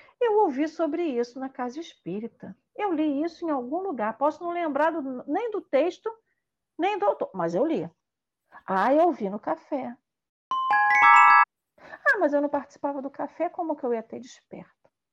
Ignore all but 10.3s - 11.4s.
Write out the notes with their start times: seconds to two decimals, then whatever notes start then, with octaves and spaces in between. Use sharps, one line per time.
10.51 C6
10.71 G#5 G#6
10.90 B6 C#7
11.02 A#5 D6 E6 G#6
11.14 B5 E7
11.28 E6 G#6